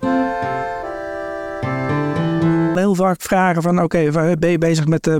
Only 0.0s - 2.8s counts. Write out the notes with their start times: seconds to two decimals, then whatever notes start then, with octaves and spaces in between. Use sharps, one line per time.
0.02 C4 F4 A4 C5
0.42 C3
0.82 E4 G4 D5
1.62 C3 E4 G4 D5 A5
1.89 D3
2.16 E3
2.42 E3 E4 A4 C5